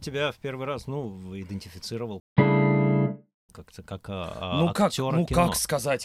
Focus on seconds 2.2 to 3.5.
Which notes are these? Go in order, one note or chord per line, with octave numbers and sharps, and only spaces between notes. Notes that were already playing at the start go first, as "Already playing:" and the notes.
C#3 G3 A3 D4 E4 G#4